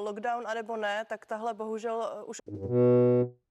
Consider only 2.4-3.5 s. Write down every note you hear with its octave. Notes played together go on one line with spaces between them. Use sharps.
G#2
G2
B2